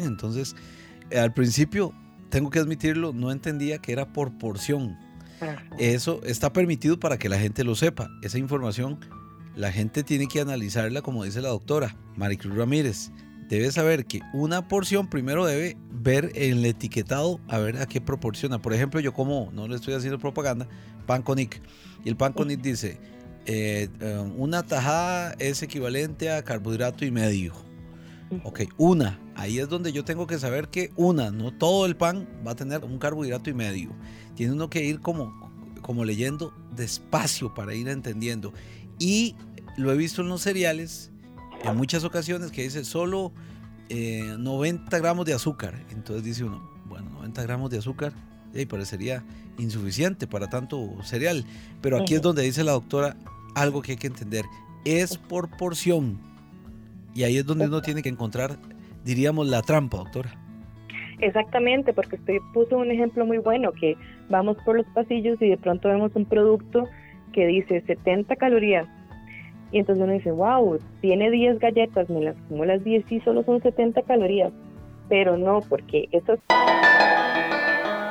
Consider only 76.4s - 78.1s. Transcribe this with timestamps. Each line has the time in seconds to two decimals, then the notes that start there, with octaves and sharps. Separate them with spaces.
76.50 B3 B5
76.67 E3 B5
76.83 D4 A5
77.00 E3 G#5
77.17 B3
77.35 E3
77.51 D4
77.68 E3
77.85 G#3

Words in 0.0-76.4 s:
entonces al principio, tengo que admitirlo, no entendía que era por porción. Eso está permitido para que la gente lo sepa. Esa información la gente tiene que analizarla como dice la doctora Maricruz Ramírez. Debe saber que una porción primero debe ver en el etiquetado a ver a qué proporciona. Por ejemplo, yo como, no le estoy haciendo propaganda, pan con y el pan con dice, eh, eh, una tajada es equivalente a carbohidrato y medio. Ok, una. Ahí es donde yo tengo que saber que una, no todo el pan va a tener un carbohidrato y medio. Tiene uno que ir como, como leyendo despacio para ir entendiendo. Y lo he visto en los cereales en muchas ocasiones que dice solo 90 eh, gramos de azúcar. Entonces dice uno, bueno, 90 gramos de azúcar y parecería insuficiente para tanto cereal. Pero aquí es donde dice la doctora algo que hay que entender. Es por porción y ahí es donde uno tiene que encontrar, diríamos, la trampa, doctora. Exactamente, porque usted puso un ejemplo muy bueno, que vamos por los pasillos y de pronto vemos un producto que dice 70 calorías. Y entonces uno dice, wow, tiene 10 galletas, me las como las 10 y solo son 70 calorías. Pero no, porque esas